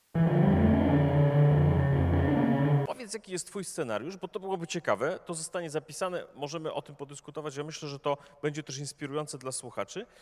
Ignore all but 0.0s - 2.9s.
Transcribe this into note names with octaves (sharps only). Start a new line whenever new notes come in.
E3
D3 F3
F2 G3
A3
F2
C#4
D4
D3 C#4
D3
D3
F2
C#3
F2
C#3 C#4
D4
C#3 A#3
C#4
C#3
D3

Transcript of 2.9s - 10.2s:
powiedz, jaki jest twój scenariusz, bo to byłoby ciekawe, to zostanie zapisane, możemy o tym podyskutować. Ja myślę, że to będzie też inspirujące dla słuchaczy.